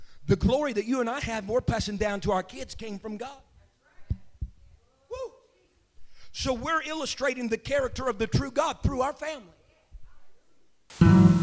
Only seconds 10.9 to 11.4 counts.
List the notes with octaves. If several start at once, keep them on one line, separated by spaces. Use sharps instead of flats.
G#2 E3 F#3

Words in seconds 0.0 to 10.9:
the glory that you and I have, we're passing down to our kids, came from God. Woo. So we're illustrating the character of the true God through our family.